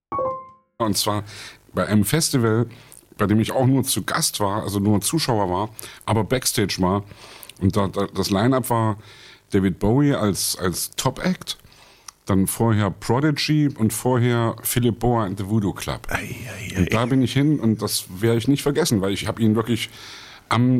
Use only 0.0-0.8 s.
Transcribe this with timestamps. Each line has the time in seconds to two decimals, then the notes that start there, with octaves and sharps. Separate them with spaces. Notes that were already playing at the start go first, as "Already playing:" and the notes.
0.12 C#6
0.18 C5
0.25 C6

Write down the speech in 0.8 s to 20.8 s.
und zwar bei einem Festival, bei dem ich auch nur zu Gast war, also nur Zuschauer war, aber Backstage war. Und da, da, das Line-Up war David Bowie als, als Top-Act, dann vorher Prodigy und vorher Philip Boa and the Voodoo Club. Ei, ei, ei. Und da bin ich hin und das werde ich nicht vergessen, weil ich habe ihn wirklich am